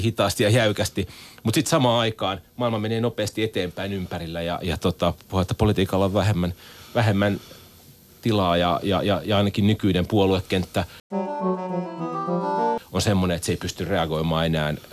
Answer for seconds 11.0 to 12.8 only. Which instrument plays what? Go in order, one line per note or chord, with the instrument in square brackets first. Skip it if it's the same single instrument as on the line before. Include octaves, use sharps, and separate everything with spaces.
[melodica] F#3 [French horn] G3
[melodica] D4
[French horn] F#3 [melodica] A3
[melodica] F#3
[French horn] F3 [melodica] F#3
[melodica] E4
[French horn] E3 [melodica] B3
[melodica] G4
[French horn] F3 [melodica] G3
[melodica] D4
A#3